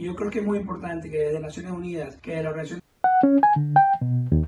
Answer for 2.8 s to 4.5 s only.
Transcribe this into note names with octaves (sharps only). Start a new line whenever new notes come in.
F#5
C#4
G#5
D3
G5
B2
D#2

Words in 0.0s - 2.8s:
Y yo creo que es muy importante que desde Naciones Unidas, que de la Organización